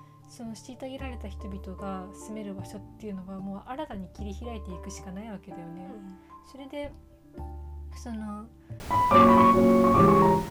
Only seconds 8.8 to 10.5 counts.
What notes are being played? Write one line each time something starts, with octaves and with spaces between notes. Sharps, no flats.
B5
A#2 F#3 C#4 D6
C#6
B5
C#6
A#2 F#3 C#4
C#6
C#2 C#3 E3 G3 C#4 D6
C#6
A#5